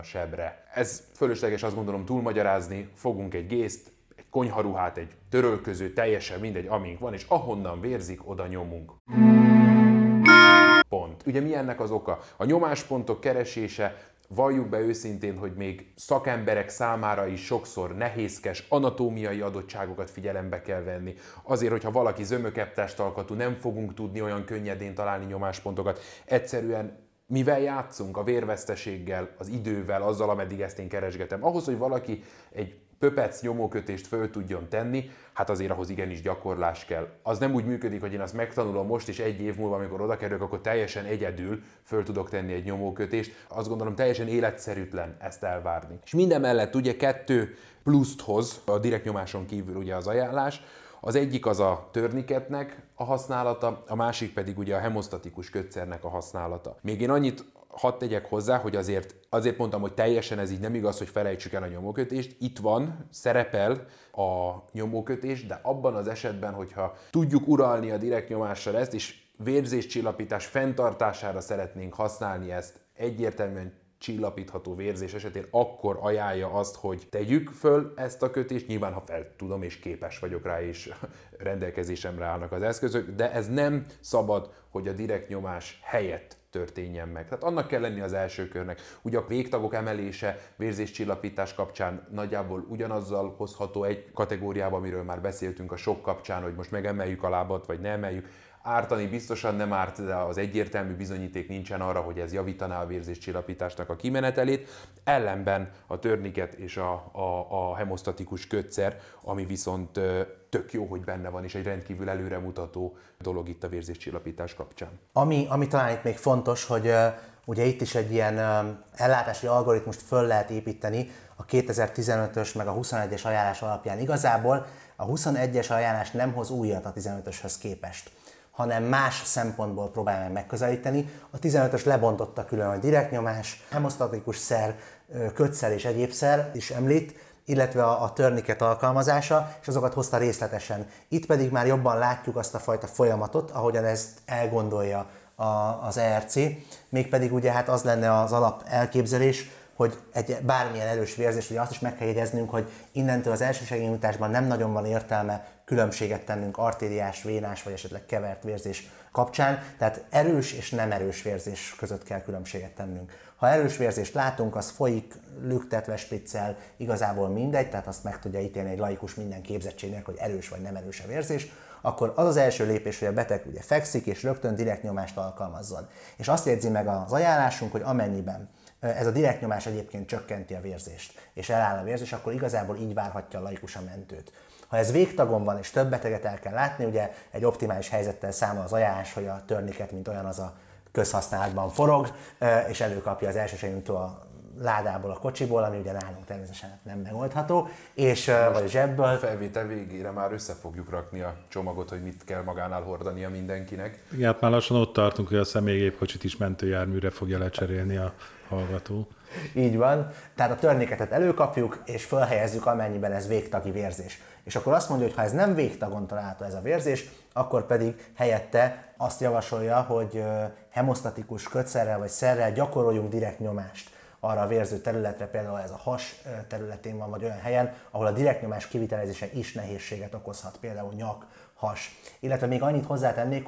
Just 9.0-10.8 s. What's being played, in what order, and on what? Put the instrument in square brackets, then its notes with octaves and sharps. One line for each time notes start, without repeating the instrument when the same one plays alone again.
[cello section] B2 A3
[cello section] D#4 F4 [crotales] F6 C#7